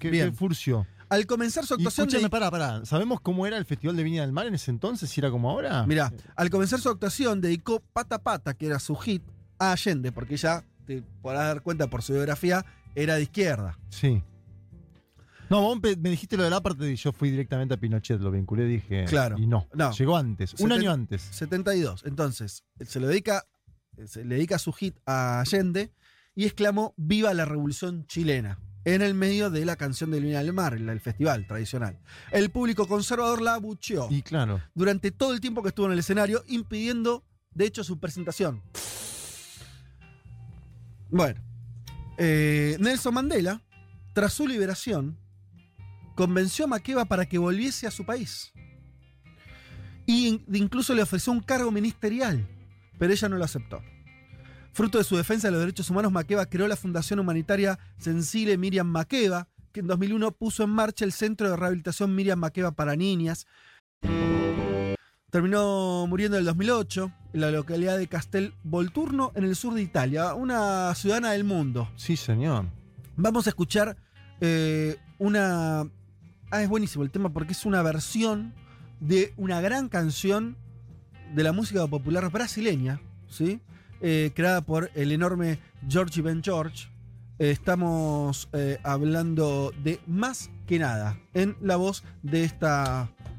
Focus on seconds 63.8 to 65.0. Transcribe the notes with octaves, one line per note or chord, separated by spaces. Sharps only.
G2 E3
A2
G2
G2 G3